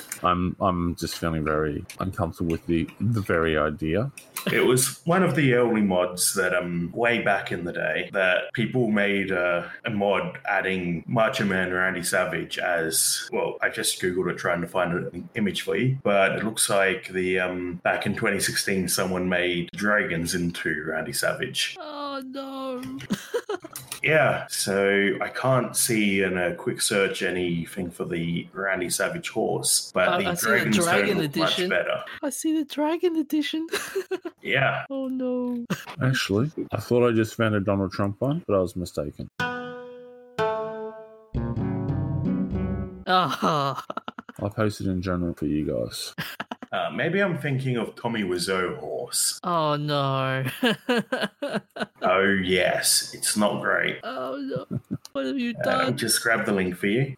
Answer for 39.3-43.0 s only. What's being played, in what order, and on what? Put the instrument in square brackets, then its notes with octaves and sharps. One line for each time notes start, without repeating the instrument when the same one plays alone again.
[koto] B3
A3
[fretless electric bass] C2 A#2
A2 C#3 F#3
G1 F#2 C3 D#3
F#3 G3 B3 C#4
C#2 G2 F#3